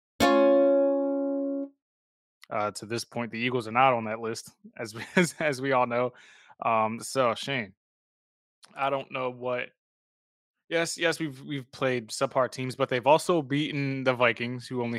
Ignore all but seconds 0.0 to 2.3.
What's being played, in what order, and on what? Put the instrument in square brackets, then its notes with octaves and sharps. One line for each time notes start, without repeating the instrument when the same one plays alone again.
[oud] C#4 F4 C#5